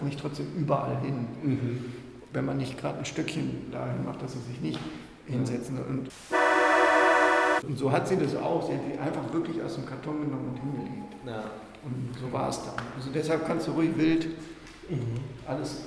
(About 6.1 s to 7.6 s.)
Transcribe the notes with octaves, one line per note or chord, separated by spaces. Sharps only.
D#4 E4 F#4 B4 D5 E5